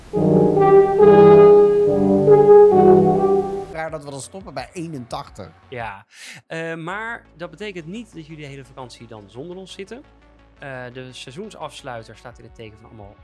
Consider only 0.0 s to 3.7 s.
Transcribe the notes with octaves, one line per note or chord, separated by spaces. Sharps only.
G2 D#3 F#3 G#4
G4
G2 E3 G3 G#4
G2 D3 G3
G#4
G2 E3 G3 F#4
G4